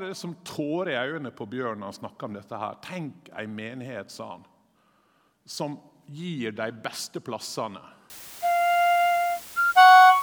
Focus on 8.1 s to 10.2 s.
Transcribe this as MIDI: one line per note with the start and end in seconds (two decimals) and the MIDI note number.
8.43 9.34 77
9.57 9.71 89
9.77 10.09 78
9.77 10.19 85